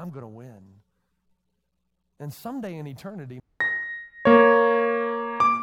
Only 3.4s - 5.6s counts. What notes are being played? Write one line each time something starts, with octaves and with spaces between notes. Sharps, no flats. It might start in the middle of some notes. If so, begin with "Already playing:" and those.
A#6
A#3 C#5
D6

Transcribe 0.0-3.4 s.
I'm going to win. And someday in eternity,